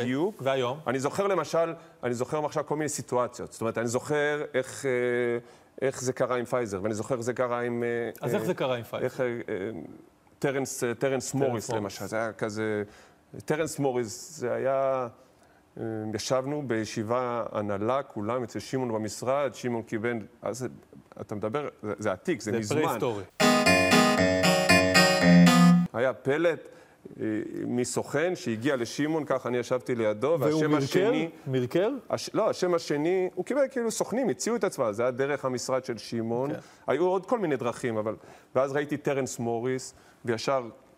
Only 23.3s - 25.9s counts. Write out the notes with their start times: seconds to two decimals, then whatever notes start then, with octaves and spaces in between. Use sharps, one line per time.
23.40 D#3 G#3 B3
23.66 F#2 F4
23.91 D#3 G#3 B3
24.18 F#2
24.43 D#3 F#3
24.69 F#2 F4
24.95 D#3 F#3 D#4
25.22 F2
25.47 F3 B3